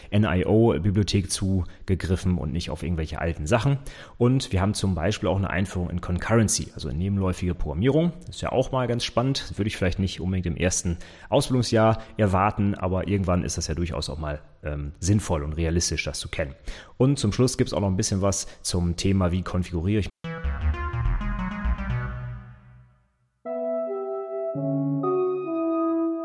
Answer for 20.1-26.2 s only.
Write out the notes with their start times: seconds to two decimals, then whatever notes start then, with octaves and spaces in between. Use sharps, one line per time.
20.24 E3
20.44 C#2
20.61 D#2
20.74 F4
20.93 A#2
21.05 F1
21.21 G#3
21.39 F#3
21.51 G#3
21.64 A#1
21.78 G3
21.90 B2
23.46 B3 E5
23.88 G4
24.55 D3 C#4
25.03 F#4 D#6
25.46 E4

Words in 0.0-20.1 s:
NIO-Bibliothek zugegriffen und nicht auf irgendwelche alten Sachen. Und wir haben zum Beispiel auch eine Einführung in Concurrency, also in nebenläufige Programmierung. Das ist ja auch mal ganz spannend. Würde ich vielleicht nicht unbedingt im ersten Ausbildungsjahr erwarten, aber irgendwann ist das ja durchaus auch mal ähm, sinnvoll und realistisch, das zu kennen. Und zum Schluss gibt es auch noch ein bisschen was zum Thema, wie konfiguriere ich